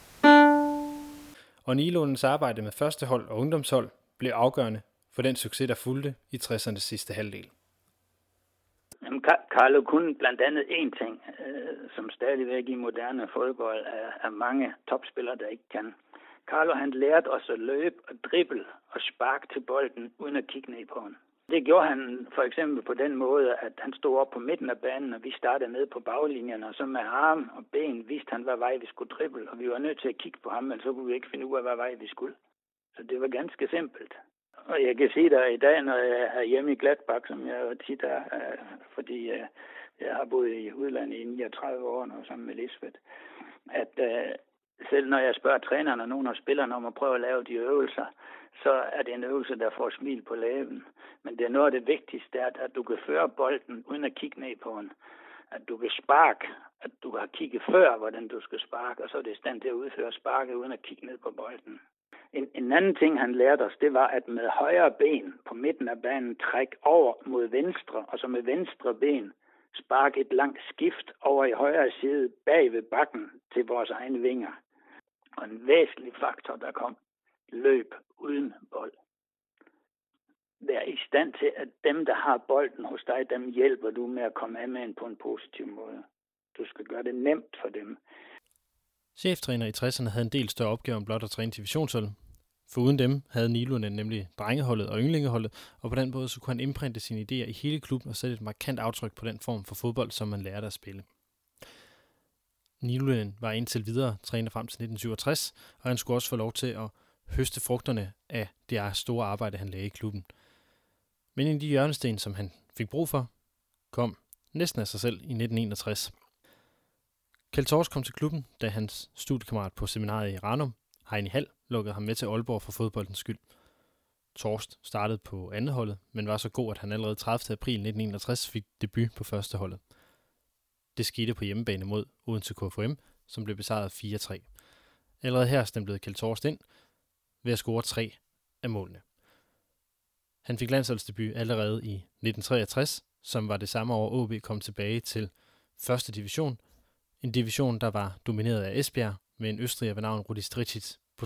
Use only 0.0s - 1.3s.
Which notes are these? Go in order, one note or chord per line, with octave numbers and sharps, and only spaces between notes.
D4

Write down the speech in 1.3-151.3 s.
og Nilundens arbejde med førstehold og ungdomshold blev afgørende for den succes, der fulgte i 60'ernes sidste halvdel. Carlo kunne blandt andet én ting, øh, som stadigvæk i moderne fodbold er, er mange topspillere, der ikke kan. Carlo han lærte os at løbe og drible og sparke til bolden uden at kigge ned på den. Det gjorde han for eksempel på den måde, at han stod op på midten af banen, og vi startede ned på baglinjen, og så med arm og ben vidste han, hvad vej vi skulle drible, og vi var nødt til at kigge på ham, men så kunne vi ikke finde ud af, hvad vej vi skulle. Så det var ganske simpelt. Og jeg kan sige dig i dag, når jeg er hjemme i Gladbach, som jeg tit er, fordi øh, jeg har boet i udlandet i 39 år nu sammen med Lisbeth, at øh, selv når jeg spørger træneren og nogle af spillerne om at prøve at lave de øvelser, så er det en øvelse, der får smil på læben. Men det er noget af det vigtigste, at, at du kan føre bolden uden at kigge ned på den. At du kan sparke, at du har kigget før, hvordan du skal sparke, og så er det i stand til at udføre sparket uden at kigge ned på bolden. En, en anden ting, han lærte os, det var, at med højre ben på midten af banen træk over mod venstre, og så med venstre ben spark et langt skift over i højre side bag ved bakken til vores egne vinger. Og en væsentlig faktor, der kom, løb uden bold. Vær i stand til, at dem, der har bolden hos dig, dem hjælper du med at komme af med en på en positiv måde. Du skal gøre det nemt for dem. Cheftræner i 60'erne havde en del større opgave om blot at træne divisionshold. For uden dem havde Nilunen nemlig drengeholdet og ynglingeholdet, og på den måde så kunne han indprinte sine idéer i hele klubben og sætte et markant aftryk på den form for fodbold, som man lærte at spille. Nilunen var indtil videre træner frem til 1967, og han skulle også få lov til at høste frugterne af det store arbejde, han lagde i klubben. Men en af de hjørnesten, som han fik brug for, kom næsten af sig selv i 1961. Kjeld Tors kom til klubben, da hans studiekammerat på seminariet i Ranum, Heini Hall, lukkede ham med til Aalborg for fodboldens skyld. Torst startede på andet holdet, men var så god, at han allerede 30. april 1961 fik debut på førsteholdet. Det skete på hjemmebane mod Odense KFM, som blev besejret 4-3. Allerede her stemplede Kjeld Torst ind ved at score tre af målene. Han fik landsholdsdebut allerede i 1963, som var det samme år OB kom tilbage til første division, en division, der var domineret af Esbjerg med en østriger ved navn Rudi Stricic på